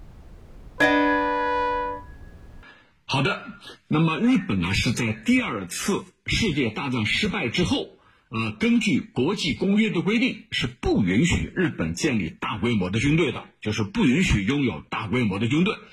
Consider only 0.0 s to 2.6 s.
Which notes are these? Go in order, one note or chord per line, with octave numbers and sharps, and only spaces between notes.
D4 B4 D#5 F#5 G#6